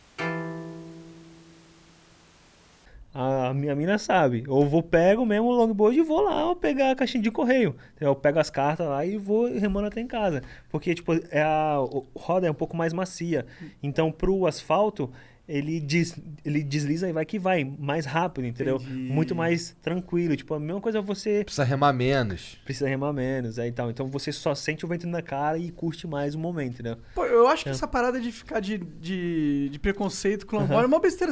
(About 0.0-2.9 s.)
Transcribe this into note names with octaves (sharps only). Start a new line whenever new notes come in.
E3 F3 F4 G4 A4